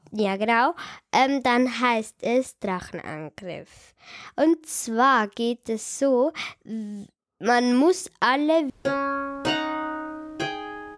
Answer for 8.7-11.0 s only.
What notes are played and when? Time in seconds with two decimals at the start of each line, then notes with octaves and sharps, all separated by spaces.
8.85 C#4
9.45 D#4 F#5 A#5
10.40 G#4 G5